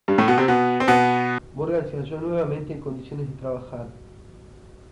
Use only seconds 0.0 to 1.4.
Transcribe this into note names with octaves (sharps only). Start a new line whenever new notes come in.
G2 G3
A2 A3
B2 B3
C3 C4
B2 B3
C4
B2 B3